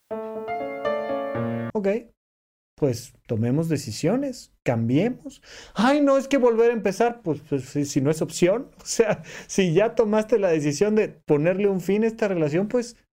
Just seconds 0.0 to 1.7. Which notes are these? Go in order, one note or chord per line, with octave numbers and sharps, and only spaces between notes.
A3
A3
F5
C#4
A3 D5
C#4
A#2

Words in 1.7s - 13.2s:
Ok. Pues tomemos decisiones, cambiemos. Ay, no, es que volver a empezar, pues, pues si, si no es opción. O sea, si ya tomaste la decisión de ponerle un fin a esta relación, pues